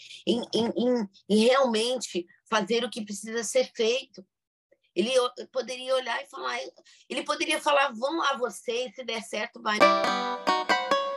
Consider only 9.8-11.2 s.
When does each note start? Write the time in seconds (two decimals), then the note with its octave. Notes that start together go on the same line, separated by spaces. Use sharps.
9.81 G3 E4 D5
10.04 G3 B3
10.47 D#4 F#4
10.69 C5 F#5 B5
10.91 C#5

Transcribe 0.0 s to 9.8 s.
em, em, em, em, realmente fazer o que precisa ser feito. Ele poderia olhar e falar, ele poderia falar, vão lá vocês, se der certo, vai.